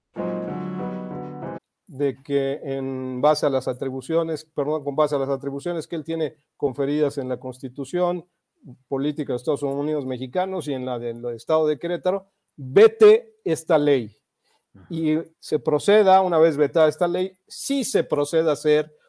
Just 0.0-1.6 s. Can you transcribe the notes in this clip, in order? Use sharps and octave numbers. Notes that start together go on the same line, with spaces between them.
A#2 F3 F#3 G#3 C4 D#4
D3 F3 F#3 G#3
G3 B3 D#4
D3 F#3 B3
C3 E3 G#3 C4